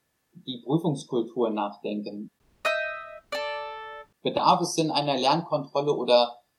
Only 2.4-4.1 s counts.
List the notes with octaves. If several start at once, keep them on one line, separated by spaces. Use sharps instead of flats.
D#5 E5 G6
A4 D5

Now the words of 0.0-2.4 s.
die Prüfungskultur nachdenken.